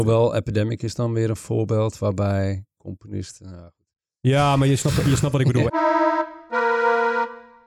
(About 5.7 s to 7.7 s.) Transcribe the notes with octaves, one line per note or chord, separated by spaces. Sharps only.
D#4 E4
A#3 A#4 B4